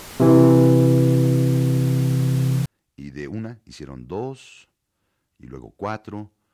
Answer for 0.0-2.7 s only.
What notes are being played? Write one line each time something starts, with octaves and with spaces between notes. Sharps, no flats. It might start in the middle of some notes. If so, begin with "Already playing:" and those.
C3 E3